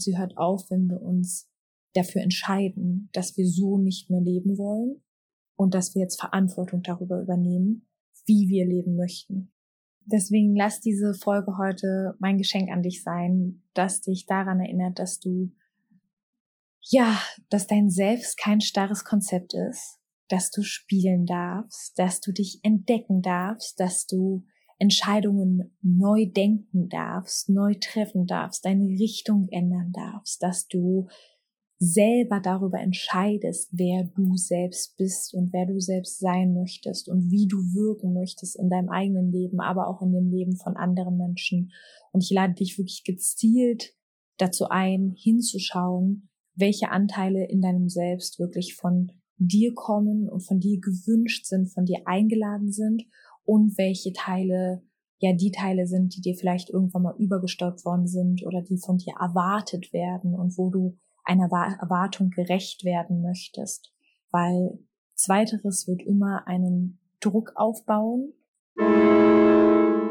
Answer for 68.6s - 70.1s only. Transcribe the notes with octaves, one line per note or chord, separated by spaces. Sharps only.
G#3 A3 E4 F4 G#4 A4